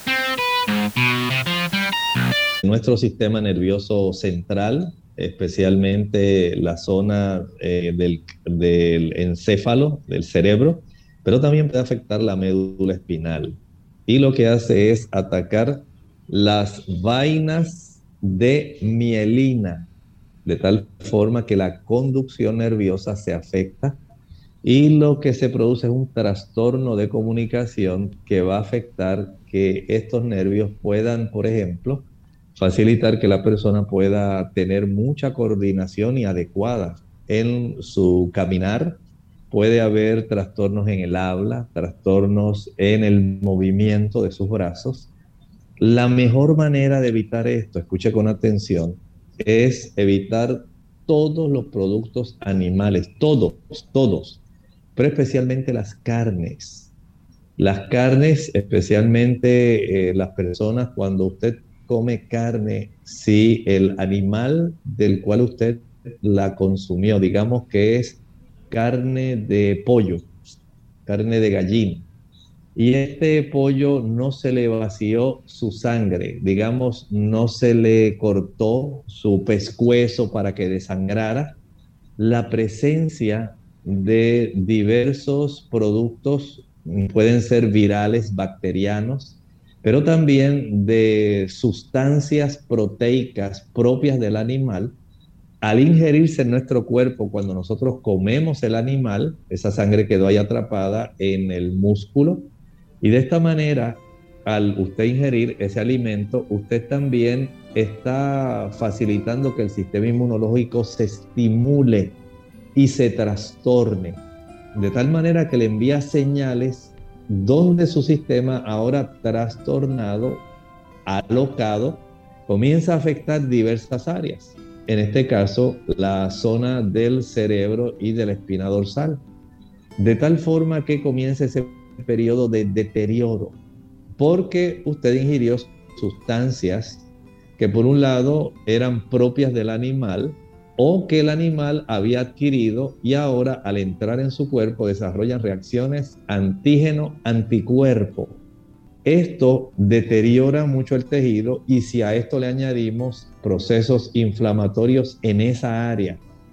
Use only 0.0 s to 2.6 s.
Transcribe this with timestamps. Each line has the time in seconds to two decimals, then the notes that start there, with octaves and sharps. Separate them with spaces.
0.08 C4
0.39 B4
0.68 G#2
0.97 B2
1.30 C3
1.46 F3
1.73 G3
1.93 A#5
2.15 B1
2.32 D5